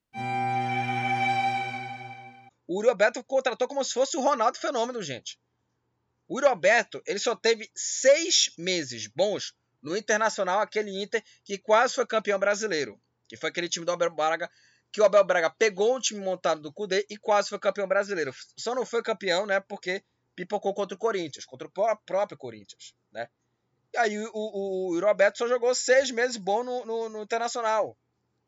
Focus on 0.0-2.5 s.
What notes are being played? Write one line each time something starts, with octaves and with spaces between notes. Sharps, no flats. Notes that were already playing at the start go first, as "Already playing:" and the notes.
B2 G5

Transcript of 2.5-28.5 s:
O Yuri Alberto contratou como se fosse o Ronaldo Fenômeno, gente. O Roberto, ele só teve seis meses bons no Internacional, aquele Inter que quase foi campeão brasileiro. Que foi aquele time do Abel Braga, que o Abel Braga pegou um time montado do Cudê e quase foi campeão brasileiro. Só não foi campeão, né, porque pipocou contra o Corinthians, contra o próprio Corinthians, né. E aí o, o, o Roberto só jogou seis meses bom no, no, no Internacional.